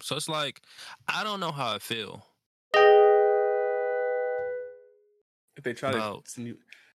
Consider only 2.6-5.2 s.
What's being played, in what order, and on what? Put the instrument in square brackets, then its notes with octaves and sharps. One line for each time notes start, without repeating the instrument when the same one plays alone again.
[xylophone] G#4 A#6 G7 [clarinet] B4 [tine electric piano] D#5 G5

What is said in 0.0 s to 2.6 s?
So it's like, I don't know how I feel.